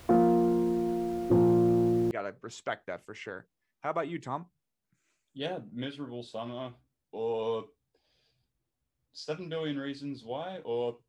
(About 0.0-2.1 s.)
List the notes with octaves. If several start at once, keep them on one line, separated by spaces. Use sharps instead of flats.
F3 A#3 F4
A#2 F3 A#3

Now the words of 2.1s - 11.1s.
got to respect that for sure. How about you, Tom? Yeah, Miserable Summer or Seven Billion Reasons Why or